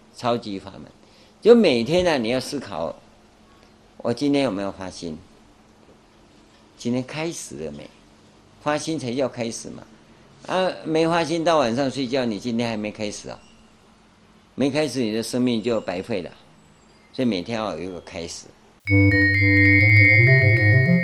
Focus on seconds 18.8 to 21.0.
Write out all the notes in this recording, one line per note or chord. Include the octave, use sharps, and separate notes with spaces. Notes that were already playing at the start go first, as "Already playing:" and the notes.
G2 C#7
G2 A#6
A#6
G2 C7
C7
C#7
C7
G#2 C#7
C7
C#7
G2
G#2 C7
A#2
C3 A#6
G#2 C7
A#2
G#2 C#7
C3
F3